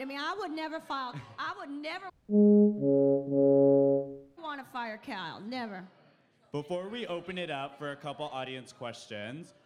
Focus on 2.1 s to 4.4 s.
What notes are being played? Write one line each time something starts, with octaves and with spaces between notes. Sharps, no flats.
G#3
C#3
C#3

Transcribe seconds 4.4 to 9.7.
want to fire Kyle. Never. before we open it up for a couple audience questions,